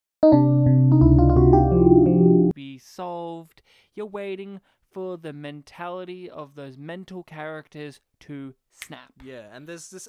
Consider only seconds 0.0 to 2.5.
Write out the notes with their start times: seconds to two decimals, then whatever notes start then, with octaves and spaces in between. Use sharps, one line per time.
0.23 D#4
0.32 C3 D4
0.66 C3
0.92 D#4
1.01 C#2 E4
1.19 F4
1.30 F4
1.36 C3 F#4
1.53 G4
1.72 F3
2.06 F3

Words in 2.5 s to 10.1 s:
be solved. You're waiting for the mentality of those mental characters to snap. Yeah, and there's this